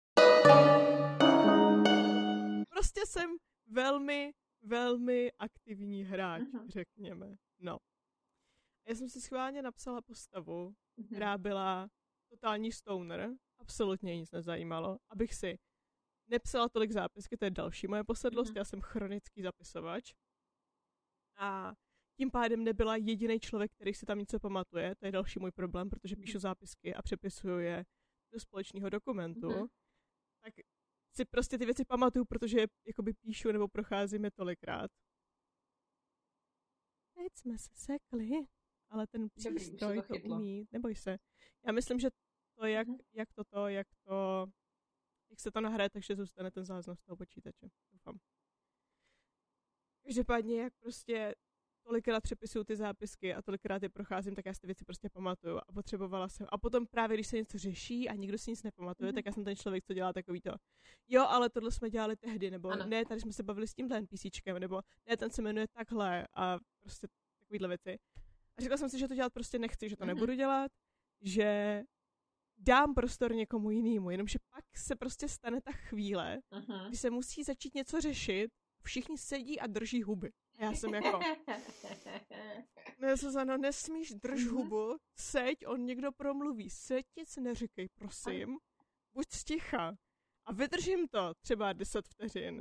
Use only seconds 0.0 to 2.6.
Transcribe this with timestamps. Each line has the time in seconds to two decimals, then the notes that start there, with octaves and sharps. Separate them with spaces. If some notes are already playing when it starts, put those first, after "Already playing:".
0.17 B4 D#5
0.45 D3 C#4 D5
1.20 C#4 D#4 E4 F#5
1.44 G#3 D#4
1.85 F#5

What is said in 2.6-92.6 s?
Prostě jsem velmi, velmi aktivní hráč, mm-hmm. řekněme. No. Já jsem si schválně napsala postavu, mm-hmm. která byla totální stoner, absolutně nic nezajímalo, abych si nepsala tolik zápisky, to je další moje posedlost, mm-hmm. já jsem chronický zapisovač. A tím pádem nebyla jediný člověk, který si tam něco pamatuje, to je další můj problém, protože mhm. píšu zápisky a přepisuju je do společného dokumentu, mm-hmm. tak si prostě ty věci pamatuju, protože je jakoby píšu nebo procházím je tolikrát. Teď jsme se sekli, ale ten přístroj to, to umí, neboj se. Já myslím, že to, jak, mm-hmm. jak toto, jak to jak se to nahraje, takže zůstane ten záznam z toho počítače. Doufám. Každopádně, jak prostě tolikrát přepisuju ty zápisky a tolikrát je procházím, tak já si ty věci prostě pamatuju a potřebovala jsem. A potom právě, když se něco řeší a nikdo si nic nepamatuje, mm-hmm. tak já jsem ten člověk, co dělá takový to. Jo, ale tohle jsme dělali tehdy, nebo ano. ne, tady jsme se bavili s tímhle NPCčkem, nebo ne, ten se jmenuje takhle a prostě takovýhle věci. A řekla jsem si, že to dělat prostě nechci, že to mm-hmm. nebudu dělat, že dám prostor někomu jinému, jenomže pak se prostě stane ta chvíle, uh-huh. kdy se musí začít něco řešit, všichni sedí a drží huby. A já jsem jako, ne, Suzano, nesmíš, drž uh-huh. hubu, seď, on někdo promluví, seď, nic neříkej, prosím, buď sticha. A vydržím to třeba 10 vteřin.